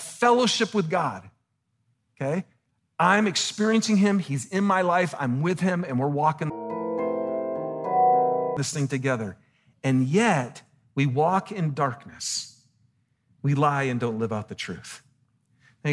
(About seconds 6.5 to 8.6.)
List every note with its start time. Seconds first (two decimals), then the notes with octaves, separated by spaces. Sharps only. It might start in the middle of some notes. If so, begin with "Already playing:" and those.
Already playing: A2 A#4
6.70 F3 B4
6.98 C3 C5
7.27 C3
7.55 D#3
7.84 F#3 B4
8.13 C3